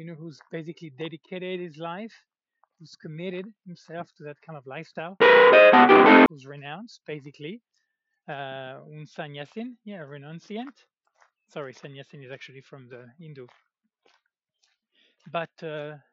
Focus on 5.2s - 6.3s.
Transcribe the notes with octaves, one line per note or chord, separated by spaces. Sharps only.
B1 A#4 B4
C5 D#5
C#2 B3 F#5 A5
C#2 F#2 D#3 B3 G4
A3 C4 D#4 A4